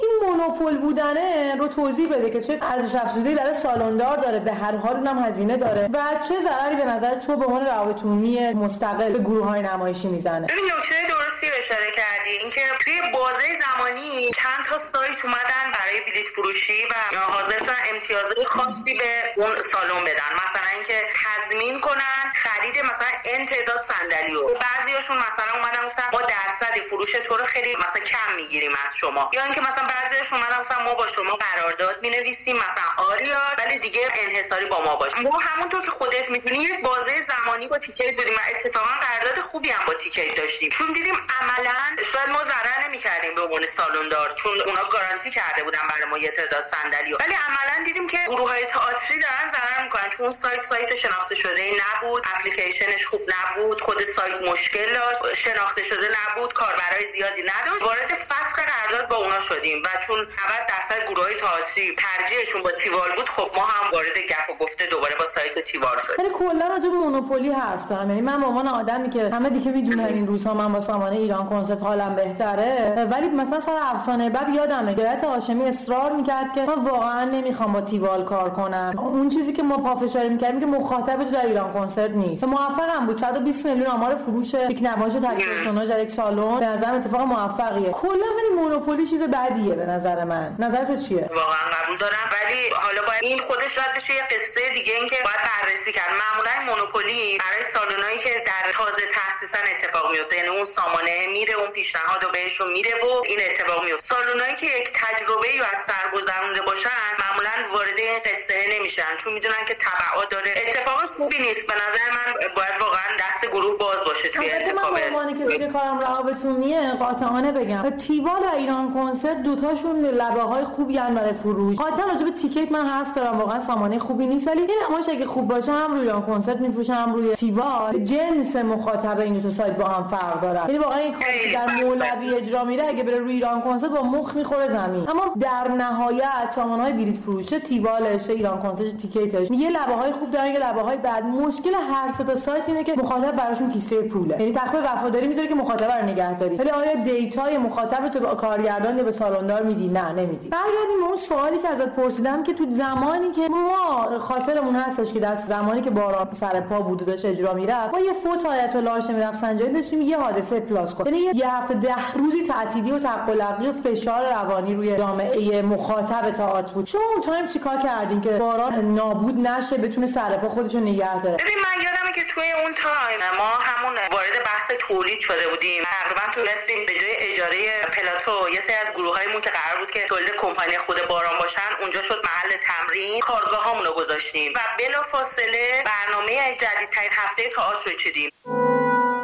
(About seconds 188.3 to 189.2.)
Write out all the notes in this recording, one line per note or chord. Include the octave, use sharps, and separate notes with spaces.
D#3 A3 B3 C4 B4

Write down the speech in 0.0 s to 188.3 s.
این مونوپول بودنه رو توضیح بده که چه ارزش افزوده برای سالندار داره به هر حال اونم هزینه داره و چه ضرری به نظر تو به عنوان روابط عمومی مستقل به گروه های نمایشی می‌زنه؟ ببین نکته درستی اشاره کردی اینکه توی بازه زمانی چند تا سایت اومدن برای بلیت فروشی و حاضر شدن امتیازات خاصی به اون سالن بدن. مثلا اینکه تضمین کنن خرید مثلا ان تعداد صندلی و بعضیاشون مثلا اومدن گفتن ما درصدی فروش تو رو خیلی مثلا کم می‌گیریم از شما. یا اینکه مثلا بعضیاشون اومدن گفتن ما با شما قرارداد می‌نویسیم مثلا آریار ولی دیگه انحصاری با ما باشه. ما همونطور که خودت می‌دونی یک بازه زمانی با تیکت بودیم و اتفاقا قرارداد خوبی هم با تیکت داشتیم. چون دیدیم عملا شاید ما ضرر نمی‌کردیم به عنوان سالوندار چون اونا گارانتی کرده بودن برای ما یه تعداد صندلی. ولی عملا دیدیم که گروه های تئاتری دارن ضرر می‌کنن. چون سایت سایت شناخته شده نبود اپلیکیشنش خوب نبود خود سایت مشکل داشت شناخته شده نبود کاربرای زیادی نداشت. وارد فسخ قرارداد با اونا شدیم و چون 90 درصد گروه های تئاتری ترجیحشون با تیوال بود خب ما هم وارد گپ و گفته دوباره با سایت تیوال شدیم ولی کلا راجع مونوپولی حرف دارم. یعنی من به عنوان آدمی که همه دیگه می‌دونن این روزها من با سامانه ایران کنسرت حالم بهتره ولی مثلا سر افسانه بب یادمه گرایت هاشمی اصرار می‌کرد که من واقعا نمی‌خوام با تیوال کار کنم. اون چیزی که ما پافشاری می‌کردیم که مخاطب تو در ایران کنسرت نیست. موفقم بود. 120 میلیون آمار فروش یک نمایش تلویزیونی در یک سالن به نظر اتفاق موفقیه. کلا ولی مونوپولی چیز بدیه به نظر من. نظر تو چیه؟ واقعا قبول دارم ولی حالا باید این خودش باید بشه یه قصه دیگه اینکه باید بررسی کرد. معمولا مونوپولی برای سالنایی که در تازه تاسیسن اتفاق میفته یعنی اون سامانه میره اون پیشنهاد و بهشون میره و این اتفاق میفته سالنایی که یک تجربه یا از سر گذرونده باشن معمولا وارد این قصه نمیشن. چون می‌دونن که تبعات داره. اتفاق خوبی نیست. به نظر من باید واقعا دست گروه باز باشه. توی انتخاب من که دیگه کارم روابط عمومیه قاطعانه بگم. تیوال و ایران کنسرت دوتاشون لبه های خوبی هم برای فروش. قاطعا راجع به تیکت من حرف دارم. واقعا سامانه خوبی نیست. ولی این نمایش اگه خوب باشه هم روی ایران کنسرت میفروشه هم روی تیوال. جنس مخاطب این دو سایت با هم فرق داره یعنی واقعا این کاری در مولوی اجرا میره اگه بره روی ایران کنسرت با مخ می‌خوره زمین. اما در نهایت سامانه های بلیط فروشه تیوالش ایران کنسرت تیکتش یه لبه های خوب دارن یه لبه های بد مشکل هر سه تا سایت اینه که مخاطب براشون کیسه پوله. یعنی تخفیف وفاداری می‌ذاره که مخاطب رو نگه داری. ولی آیا data ی مخاطب تو به کارگردان یا به سالندار میدی؟ نه نمیدی. برگردیم اون سوالی که ازت پرسیدم که تو زمانی که ما خاطرمون هستش که در زمانی که باران سر پا بود داشت اجرا می‌رفت ما یه فوت آیت الله هاشمی رفسنجانی داشتیم یه حادثه پلاسکو. یعنی یه هفته ده روزی تعطیلی و تق و لقی و فشار روانی روی جامعه مخاطب تئاتر بود. شما اون time چیکار کردین که باران نابود نشه بتونه سر پا خودش رو نگه داره؟ ببین من یادمه که توی اون time ما همون وارد بحث تولید شده بودیم. تقریبا تونستیم به جای اجاره پلاتو یه سری از گروهایمون که قرار بود که تولید کمپانی خود باران باشن اونجا شد محل تمرین. کارگاه رو گذاشتیم و بلا فاصله برنامه جدیدترین هفته تئاتر رو چیدیم.